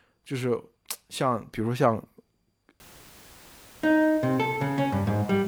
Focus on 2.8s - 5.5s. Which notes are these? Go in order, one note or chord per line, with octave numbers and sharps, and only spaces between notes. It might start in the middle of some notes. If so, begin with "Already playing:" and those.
D#4
C3
A4
C#3
C#4
G2
G#2
G3